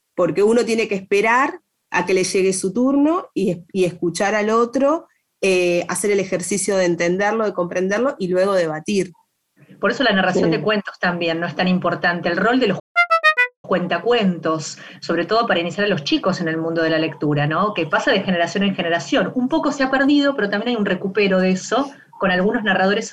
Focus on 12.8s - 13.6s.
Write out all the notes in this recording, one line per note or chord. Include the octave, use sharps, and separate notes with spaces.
F5
E5
D#5
B4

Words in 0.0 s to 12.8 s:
porque uno tiene que esperar a que le llegue su turno y, escuchar al otro, eh, hacer el ejercicio de entenderlo, de comprenderlo y luego debatir. Por eso la narración de cuentos también no es tan importante, el rol de los